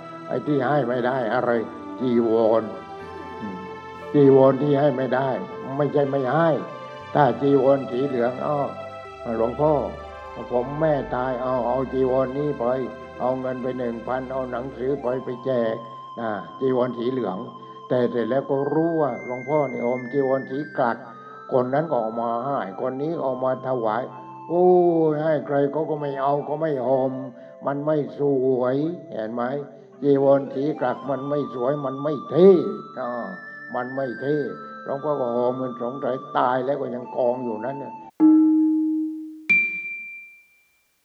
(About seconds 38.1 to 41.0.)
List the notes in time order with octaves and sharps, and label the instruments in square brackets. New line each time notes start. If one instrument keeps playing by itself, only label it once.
[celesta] D#4
D7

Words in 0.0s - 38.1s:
ไอ้ที่ให้ไม่ได้ อะไรจีวรจีวรที่ให้ไม่ได้ไม่ใช่ไม่ให้ถ้าจีวรสีเหลืองอ้อหลวงพ่อผมแม่ตายเอาเอาจีวรนนี้ไปเอาเงินไปหนึ่งพันเอาหนังสือไปไปแจกจีวรสีเหลืองแต่เสร็จแล้วก็รู้ว่าหลวงพ่อนี่อมจีวรสีกลักคนนั้นก็ออกมาให้คนนี้ออกมาถวายโอ้ยให้ใครเขาก็ไม่เอาก็ไม่หอมมันไม่สวยเห็นไหมจีวรสีกลักมันไม่สวยมันไม่เท่มันไม่เท่หลวงพ่อก็หอมมันสงสัยตายแล้วก็ยังกองอยู่นั้นเนี่ย